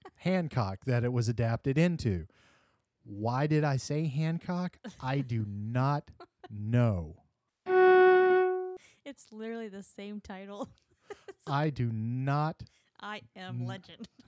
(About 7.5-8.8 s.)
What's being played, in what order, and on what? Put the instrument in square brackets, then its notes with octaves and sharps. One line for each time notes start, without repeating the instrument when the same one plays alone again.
[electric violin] F#4